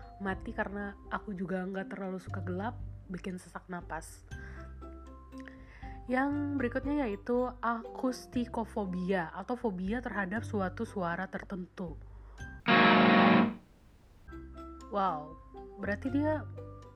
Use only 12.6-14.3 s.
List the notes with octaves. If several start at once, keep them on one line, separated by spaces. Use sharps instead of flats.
G#2 F#3 A#3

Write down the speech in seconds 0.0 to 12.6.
mati karena aku juga nggak terlalu suka gelap, bikin sesak napas. Yang berikutnya yaitu akustikofobia atau fobia terhadap suatu suara tertentu.